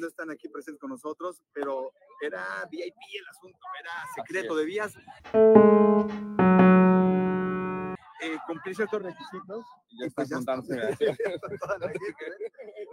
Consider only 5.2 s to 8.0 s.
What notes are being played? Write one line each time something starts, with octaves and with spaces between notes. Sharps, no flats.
A3
G#3
F#3
F#3